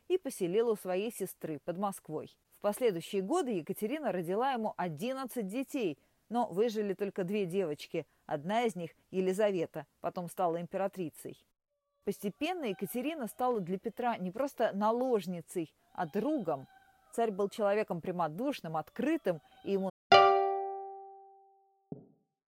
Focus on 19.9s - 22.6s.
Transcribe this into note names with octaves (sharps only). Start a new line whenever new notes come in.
G4 D5 F5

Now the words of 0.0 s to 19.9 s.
и поселил у своей сестры под Москвой. В последующие годы Екатерина родила ему 11 детей– но выжили только две девочки. Одна из них, Елизавета, потом стала императрицей. Постепенно Екатерина стала для Петра не просто наложницей, а другом. Царь был человеком прямодушным, открытым, и ему